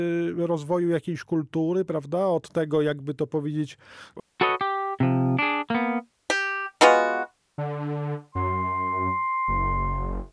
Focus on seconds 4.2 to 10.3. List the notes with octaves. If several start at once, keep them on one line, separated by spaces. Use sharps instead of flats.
F#4 A4 B4 C#5 D#5
G4
C3 F3
D4 G#4
A#3 B3
G4
G#3 B3 F4 F#4
D3
F#2 C6
F#1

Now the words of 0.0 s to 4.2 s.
rozwoju jakiejś kultury, prawda? Od tego, jakby to powiedzieć,